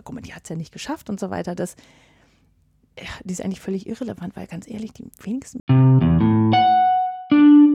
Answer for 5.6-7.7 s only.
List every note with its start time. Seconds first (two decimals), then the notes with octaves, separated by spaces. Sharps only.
5.69 C3
6.01 E2
6.21 A2
6.53 F#5
7.32 D4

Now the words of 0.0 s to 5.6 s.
guck mal, die hat es ja nicht geschafft und so weiter, das, die ist eigentlich völlig irrelevant, weil ganz ehrlich, die wenigsten